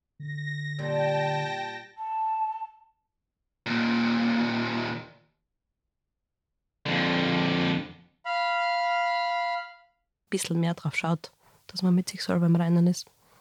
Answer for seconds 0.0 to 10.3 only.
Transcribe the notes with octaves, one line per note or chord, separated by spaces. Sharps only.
D3 A#6
A#2 G3 G5 A5 A#6
A5
D#2 A#2
F2 D3
F5 B5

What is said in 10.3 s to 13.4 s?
bisschen mehr drauf schaut, dass man mit sich selber im Reinen ist.